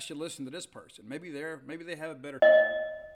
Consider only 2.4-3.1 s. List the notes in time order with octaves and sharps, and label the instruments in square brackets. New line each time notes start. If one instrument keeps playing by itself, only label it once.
[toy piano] D#5